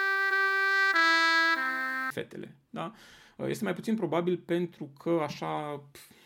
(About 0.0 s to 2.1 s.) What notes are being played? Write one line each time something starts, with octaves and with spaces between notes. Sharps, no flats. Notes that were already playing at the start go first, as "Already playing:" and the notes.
Already playing: G4
G4
E4
C4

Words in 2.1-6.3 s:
fetele. Da? Uh, este mai puțin probabil pentru că așa